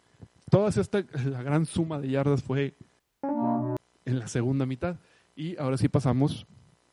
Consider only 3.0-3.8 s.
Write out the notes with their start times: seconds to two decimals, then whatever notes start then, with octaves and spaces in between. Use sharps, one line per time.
3.23 C#4
3.29 A#3 D4
3.42 B2
3.57 B2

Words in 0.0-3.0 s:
Toda esta, la gran suma de yardas fue